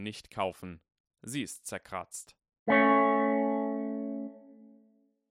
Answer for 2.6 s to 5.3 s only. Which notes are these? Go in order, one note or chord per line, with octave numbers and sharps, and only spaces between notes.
A3 C#4 C#5